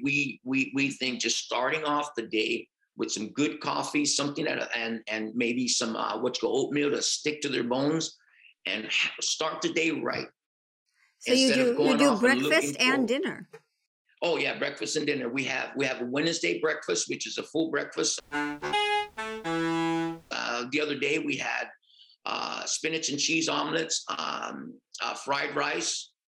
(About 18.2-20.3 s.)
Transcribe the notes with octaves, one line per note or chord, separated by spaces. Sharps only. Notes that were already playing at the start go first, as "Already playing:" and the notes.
D3
D2
G#4
A3
E3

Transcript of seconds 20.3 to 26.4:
Uh, the other day we had uh, spinach and cheese omelets, um, uh, fried rice,